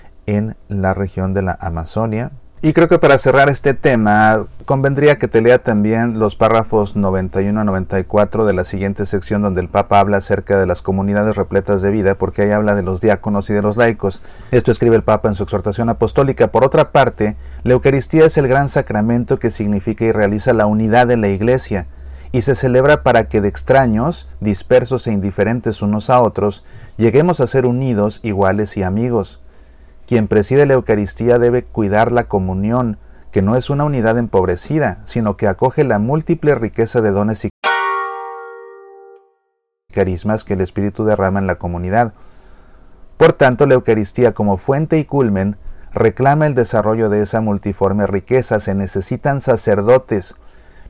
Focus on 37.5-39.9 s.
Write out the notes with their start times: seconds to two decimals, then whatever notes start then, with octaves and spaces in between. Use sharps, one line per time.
37.64 G4 A#4 C#6 F#6